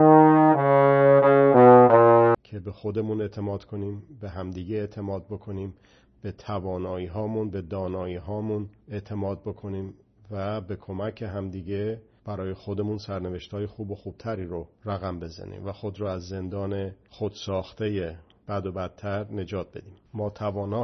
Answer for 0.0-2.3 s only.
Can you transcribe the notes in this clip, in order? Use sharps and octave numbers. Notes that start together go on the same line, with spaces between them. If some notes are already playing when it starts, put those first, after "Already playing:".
Already playing: D#3
C#3
C#3
B2
A#2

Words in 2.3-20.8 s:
که به خودمون اعتماد کنیم به همدیگه اعتماد بکنیم به توانایی هامون به دانایی هامون اعتماد بکنیم و به کمک همدیگه برای خودمون سرنوشت های خوب و خوبتری رو رقم بزنیم و خود رو از زندان خود ساخته بد و بدتر نجات بدیم. ما توانا